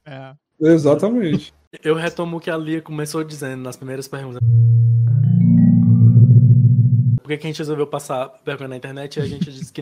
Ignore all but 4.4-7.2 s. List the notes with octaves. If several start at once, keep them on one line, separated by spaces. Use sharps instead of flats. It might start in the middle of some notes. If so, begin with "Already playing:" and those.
Already playing: A#2
D3
F3
A#3
G3
A2
A#2
A#2
C3